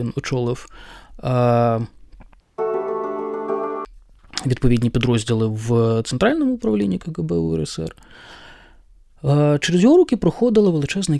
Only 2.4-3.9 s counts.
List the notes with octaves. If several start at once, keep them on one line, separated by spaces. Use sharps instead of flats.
A3 F#4 A4
D4 G4 B4
A3
D4
A3
D4
A3 G4
D4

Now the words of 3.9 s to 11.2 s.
відповідні підрозділи в Центральному управлінні КГБ УРСР, е, через його руки проходила величезна